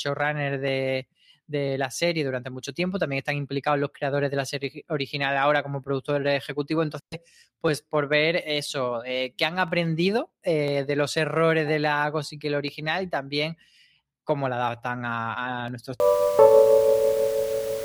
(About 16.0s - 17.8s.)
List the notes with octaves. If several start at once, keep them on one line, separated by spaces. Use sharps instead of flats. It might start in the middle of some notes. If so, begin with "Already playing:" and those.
Already playing: B4 D5
A4 C#5